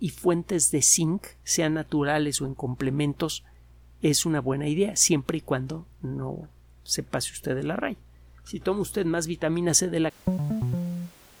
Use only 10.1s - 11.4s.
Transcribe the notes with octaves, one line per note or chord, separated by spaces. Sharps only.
F#3
D3
A3
B2
F3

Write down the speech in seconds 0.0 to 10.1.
y fuentes de zinc, sean naturales o en complementos, es una buena idea, siempre y cuando no se pase usted de la raya. Si toma usted más vitamina C de la